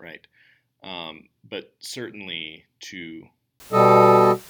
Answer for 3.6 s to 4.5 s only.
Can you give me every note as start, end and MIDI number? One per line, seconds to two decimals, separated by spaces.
3.73 4.32 47
3.73 4.32 55
3.73 4.32 69
3.73 4.32 75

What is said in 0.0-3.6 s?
Right. Um, but certainly to